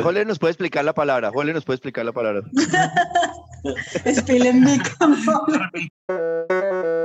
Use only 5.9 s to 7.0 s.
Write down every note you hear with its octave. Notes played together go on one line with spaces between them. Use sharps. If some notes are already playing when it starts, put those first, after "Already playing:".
F#3
E3
F#3
G3
F#3
E3